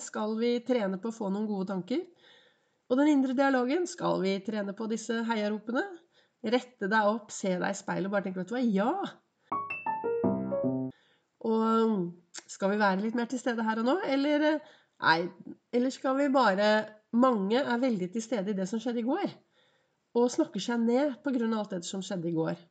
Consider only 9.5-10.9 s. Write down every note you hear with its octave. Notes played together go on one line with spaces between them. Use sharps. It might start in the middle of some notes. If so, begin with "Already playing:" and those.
C#6
E7
A5
A#4
C2
C#5
C3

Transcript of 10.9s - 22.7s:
Og skal vi være litt mer til stede her og nå, eller Nei, eller skal vi bare Mange er veldig til stede i det som skjedde i går. Og snakker seg ned pga. alt det som skjedde i går.